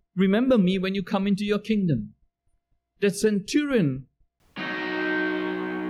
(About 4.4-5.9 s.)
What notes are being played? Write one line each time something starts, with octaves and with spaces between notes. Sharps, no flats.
F#3 D#4